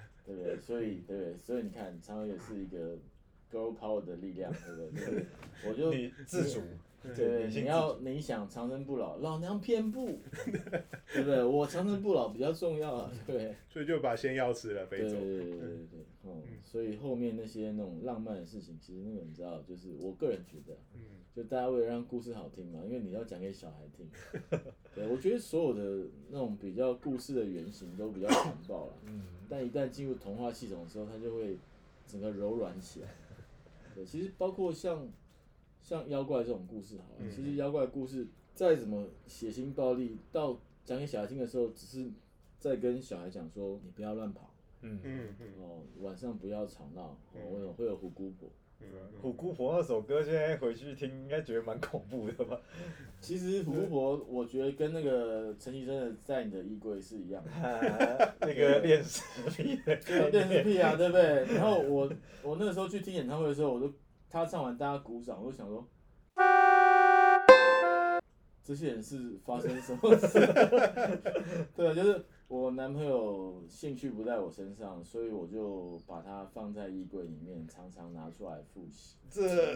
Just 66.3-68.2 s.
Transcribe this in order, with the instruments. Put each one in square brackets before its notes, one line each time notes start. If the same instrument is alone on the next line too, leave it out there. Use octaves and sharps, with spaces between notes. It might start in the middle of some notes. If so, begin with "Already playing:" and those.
[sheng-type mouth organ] F#4 G4
[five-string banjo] C5 [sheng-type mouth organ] A5
[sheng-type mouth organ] F4